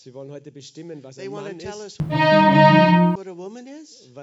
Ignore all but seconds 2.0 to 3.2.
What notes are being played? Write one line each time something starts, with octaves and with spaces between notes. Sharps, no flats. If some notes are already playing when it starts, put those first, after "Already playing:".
Already playing: D#3
C3 D#4
G3
D3 D#4
F3
F3